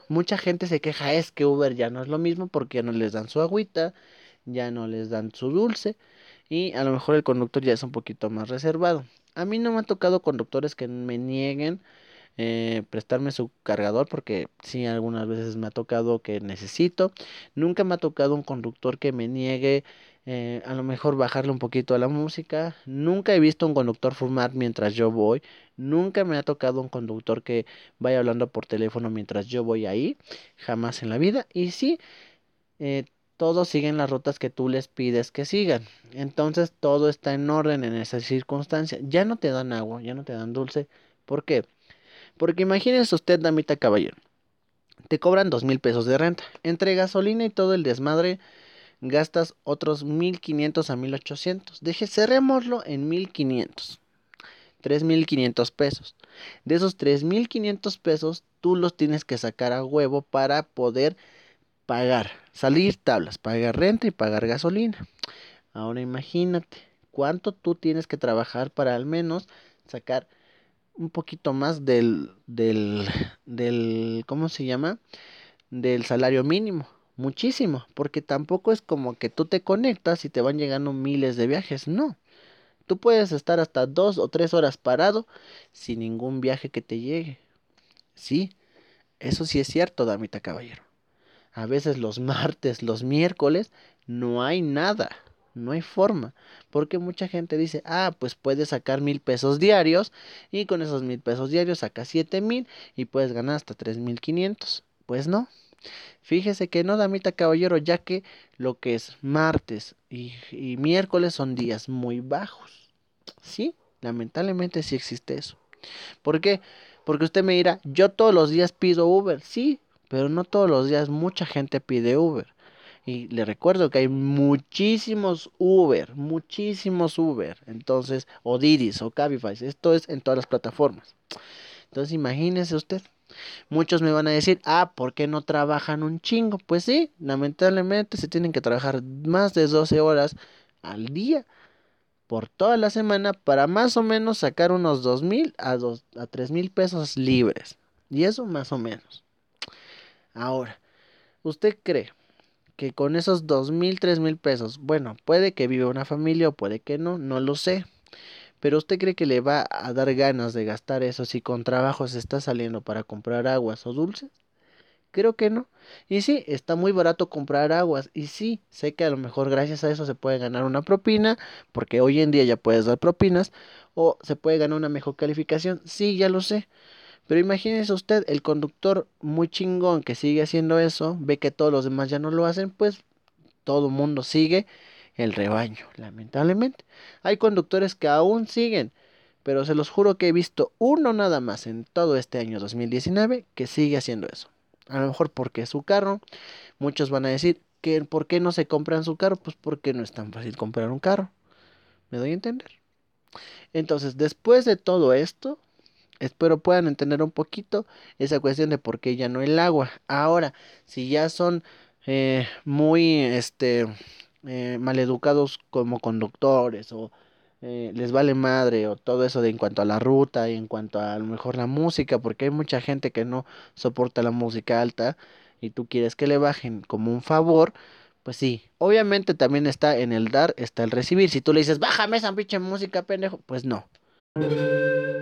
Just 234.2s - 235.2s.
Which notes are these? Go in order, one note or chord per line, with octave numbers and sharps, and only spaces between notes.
D#3
D3 C5
A#4
C5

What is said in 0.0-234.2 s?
Mucha gente se queja, es que Uber ya no es lo mismo porque ya no les dan su agüita, ya no les dan su dulce y a lo mejor el conductor ya es un poquito más reservado. A mí no me ha tocado conductores que me nieguen eh, prestarme su cargador porque sí algunas veces me ha tocado que necesito. Nunca me ha tocado un conductor que me niegue eh, a lo mejor bajarle un poquito a la música. Nunca he visto un conductor fumar mientras yo voy. Nunca me ha tocado un conductor que vaya hablando por teléfono mientras yo voy ahí. Jamás en la vida. Y sí, eh, todos siguen las rutas que tú les pides que sigan. Entonces todo está en orden en esa circunstancia. Ya no te dan agua, ya no te dan dulce. ¿Por qué? Porque imagínese usted, damita caballero. Te cobran dos mil pesos de renta. Entre gasolina y todo el desmadre, gastas otros mil quinientos a mil ochocientos. Deje, cerrémoslo en mil quinientos. Tres mil quinientos pesos. De esos tres mil quinientos pesos, tú los tienes que sacar a huevo para poder pagar, salir tablas, pagar renta y pagar gasolina. Ahora imagínate cuánto tú tienes que trabajar para al menos sacar un poquito más del, del, del, ¿cómo se llama? Del salario mínimo. Muchísimo, porque tampoco es como que tú te conectas y te van llegando miles de viajes, no. Tú puedes estar hasta dos o tres horas parado sin ningún viaje que te llegue. Sí, eso sí es cierto, damita caballero. A veces los martes, los miércoles, no hay nada no hay forma. Porque mucha gente dice, ah, pues puedes sacar mil pesos diarios y con esos mil pesos diarios sacas siete mil y puedes ganar hasta tres mil quinientos. Pues no. Fíjese que no, damita caballero, ya que lo que es martes y, y miércoles son días muy bajos. Sí, lamentablemente sí existe eso. ¿Por qué? Porque usted me dirá, yo todos los días pido Uber. Sí, pero no todos los días mucha gente pide Uber. Y le recuerdo que hay muchísimos Uber, muchísimos Uber. Entonces, o Didis o Cabify. Esto es en todas las plataformas. Entonces, imagínese usted. Muchos me van a decir, ah, ¿por qué no trabajan un chingo? Pues sí, lamentablemente se tienen que trabajar más de 12 horas al día por toda la semana para más o menos sacar unos dos mil a, dos, a tres mil pesos libres. Y eso más o menos. Ahora, ¿usted cree que con esos dos mil, tres mil pesos, bueno, puede que viva una familia o puede que no, no lo sé. Pero usted cree que le va a dar ganas de gastar eso si con trabajo se está saliendo para comprar aguas o dulces? Creo que no. Y sí, está muy barato comprar aguas. Y sí, sé que a lo mejor gracias a eso se puede ganar una propina, porque hoy en día ya puedes dar propinas, o se puede ganar una mejor calificación. Sí, ya lo sé. Pero imagínese usted, el conductor muy chingón que sigue haciendo eso, ve que todos los demás ya no lo hacen, pues todo mundo sigue el rebaño, lamentablemente. Hay conductores que aún siguen, pero se los juro que he visto uno nada más en todo este año 2019 que sigue haciendo eso. A lo mejor porque su carro. Muchos van a decir que por qué no se compran su carro, pues porque no es tan fácil comprar un carro. ¿Me doy a entender? Entonces, después de todo esto, Espero puedan entender un poquito esa cuestión de por qué ya no el agua. Ahora, si ya son eh, muy este eh, maleducados como conductores o eh, les vale madre o todo eso de en cuanto a la ruta y en cuanto a, a lo mejor la música, porque hay mucha gente que no soporta la música alta y tú quieres que le bajen como un favor, pues sí, obviamente también está en el dar, está el recibir. Si tú le dices, bájame esa pinche música, pendejo, pues no.